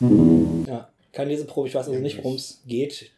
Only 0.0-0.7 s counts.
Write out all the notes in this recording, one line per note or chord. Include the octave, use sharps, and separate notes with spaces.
B2
G#2
E2